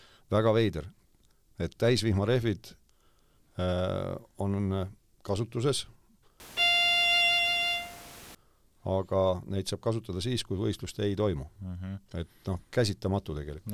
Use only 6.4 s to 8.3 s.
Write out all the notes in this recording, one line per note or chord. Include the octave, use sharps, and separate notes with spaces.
F5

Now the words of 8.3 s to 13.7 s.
aga neid saab kasutada siis, kui võistlust ei toimu mm. -hmm. et noh, käsitamatu tegelikult.